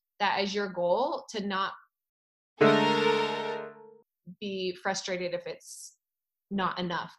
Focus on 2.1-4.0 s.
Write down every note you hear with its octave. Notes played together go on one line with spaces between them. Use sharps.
D3 G#3 A3 A4 A#4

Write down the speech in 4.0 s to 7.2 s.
be frustrated if it's not enough.